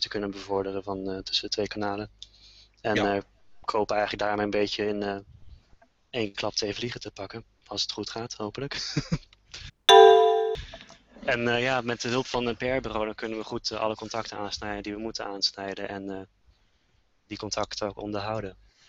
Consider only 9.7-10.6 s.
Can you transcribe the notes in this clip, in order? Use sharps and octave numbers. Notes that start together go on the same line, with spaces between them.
G4 A4 F5 G5 B5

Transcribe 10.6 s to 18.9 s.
en ja, met de hulp van een PR-bureau dan kunnen we goed alle contacten aansnijden die we moeten aansnijden. En die contacten ook onderhouden.